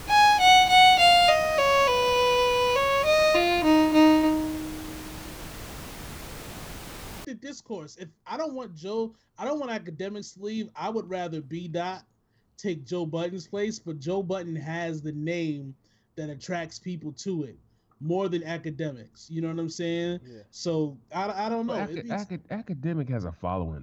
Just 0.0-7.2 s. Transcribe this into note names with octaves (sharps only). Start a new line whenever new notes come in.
G#5
F#5
F#5
F5
D#5
C#5
B4
C#5
D#5
F4
D#4
D#4